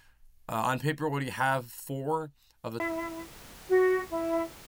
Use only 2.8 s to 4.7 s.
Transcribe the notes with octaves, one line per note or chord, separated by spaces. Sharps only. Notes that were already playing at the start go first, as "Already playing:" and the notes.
Already playing: E4
F#4
E4